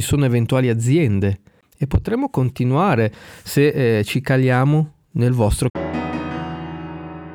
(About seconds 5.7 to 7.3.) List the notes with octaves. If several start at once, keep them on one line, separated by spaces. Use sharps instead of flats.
E2 D#3 F#3 C#4 E4
B3 D#4
B3 D#4
E3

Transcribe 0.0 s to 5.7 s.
sono eventuali aziende e potremo continuare se eh, ci caliamo nel vostro